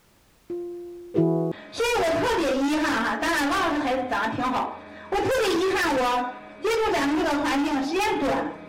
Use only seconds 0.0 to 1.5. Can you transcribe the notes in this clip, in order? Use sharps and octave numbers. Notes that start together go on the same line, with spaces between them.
F4
E3 E4 F#4 G#4 B4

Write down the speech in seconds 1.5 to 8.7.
所以我特别遗憾哈，当然王老师孩子长得挺好，我特别遗憾我接触咱们这个环境时间短。